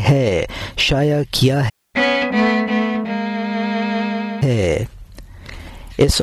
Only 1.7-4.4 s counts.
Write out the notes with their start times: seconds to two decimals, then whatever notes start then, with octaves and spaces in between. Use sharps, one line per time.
1.96 B3 C#4
2.33 A3 B3
2.69 A3 B3
3.06 G#3 A#3